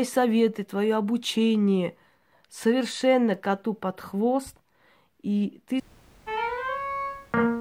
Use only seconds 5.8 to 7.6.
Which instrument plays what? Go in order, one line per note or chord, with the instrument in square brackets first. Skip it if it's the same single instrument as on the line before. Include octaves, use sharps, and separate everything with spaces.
[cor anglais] A4
A#4
B4
C5
C#5
[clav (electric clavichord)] A#3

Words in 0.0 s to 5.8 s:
советы, твое обучение совершенно коту под хвост, и ты